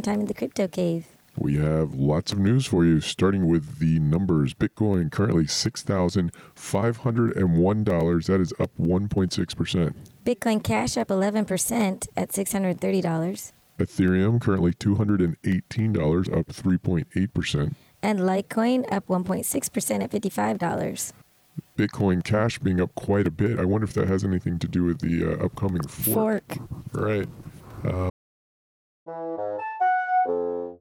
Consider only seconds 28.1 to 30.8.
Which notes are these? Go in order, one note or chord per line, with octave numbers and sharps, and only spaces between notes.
E3
G#2
A5
F#5
F2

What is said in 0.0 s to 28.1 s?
Time in the Crypto Cave. We have lots of news for you, starting with the numbers. Bitcoin currently $6,501. That is up 1.6%. Bitcoin Cash up 11% at $630. Ethereum currently $218, up 3.8%. And Litecoin up 1.6% at $55. Bitcoin Cash being up quite a bit. I wonder if that has anything to do with the uh, upcoming fork. Fork. Right. Uh,